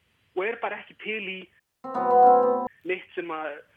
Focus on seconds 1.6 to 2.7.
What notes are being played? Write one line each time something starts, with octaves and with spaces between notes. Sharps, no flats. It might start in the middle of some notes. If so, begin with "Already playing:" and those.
C4
A2 F#3 B3
B3
C4 C#4
B3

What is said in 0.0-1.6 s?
og er bara ekki til í